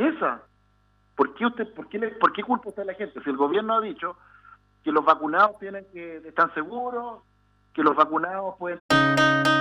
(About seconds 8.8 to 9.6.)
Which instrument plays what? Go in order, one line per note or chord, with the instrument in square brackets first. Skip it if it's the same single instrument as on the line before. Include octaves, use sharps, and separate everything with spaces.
[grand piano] C#3 [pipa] D#4
[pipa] D#4
D#4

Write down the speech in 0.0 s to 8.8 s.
es esa. ¿Por qué usted, por qué, por qué culpa usted a la gente? Si el gobierno ha dicho que los vacunados tienen que están seguros, que los vacunados pueden